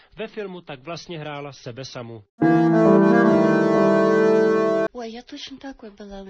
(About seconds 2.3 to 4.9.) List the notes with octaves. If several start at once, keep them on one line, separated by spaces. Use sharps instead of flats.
E3 A#3
A3
G3
A3
A#3
A3
D#3
G3